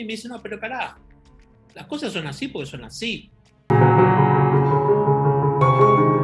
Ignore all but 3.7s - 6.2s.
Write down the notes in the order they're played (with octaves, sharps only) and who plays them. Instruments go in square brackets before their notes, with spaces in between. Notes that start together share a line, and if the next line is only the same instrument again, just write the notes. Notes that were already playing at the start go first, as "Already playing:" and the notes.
Already playing: [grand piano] A#2 C#3 F#3
F#3
F#3
C#3
C#3
C#3
C#3
G#3
C#3
C#3
C#3
C3 C#6
G#3 C#6
D#3